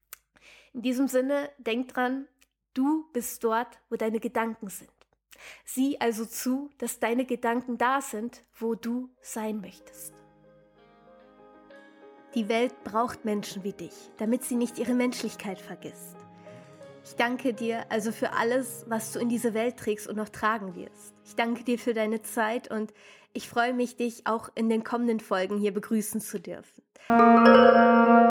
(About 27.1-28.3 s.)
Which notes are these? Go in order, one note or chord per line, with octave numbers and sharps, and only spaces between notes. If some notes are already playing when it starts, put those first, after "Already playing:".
Already playing: A#3
A4
A#4
C5 D5
B4 C#5
C5
A#3
A#3 B4